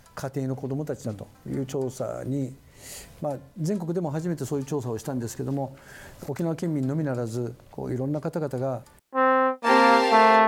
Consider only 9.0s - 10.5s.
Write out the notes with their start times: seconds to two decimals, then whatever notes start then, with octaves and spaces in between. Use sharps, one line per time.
9.15 C4
9.63 A#3 C4 G4 A#4 F5 A5
10.12 A3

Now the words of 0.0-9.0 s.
家庭の子どもたちだという調査に、まあ、全国でも初めてそういう調査をしたんですけども沖縄県民のみならずこういろんな方々が